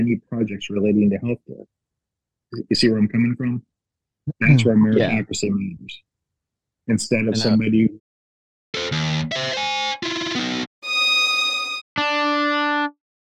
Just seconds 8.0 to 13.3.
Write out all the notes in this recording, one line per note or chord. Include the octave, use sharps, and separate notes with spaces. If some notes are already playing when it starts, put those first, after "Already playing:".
A4 C5
D#2
C5 E5
C5 G#5
E4 F4
B3 D#4
D#6
D4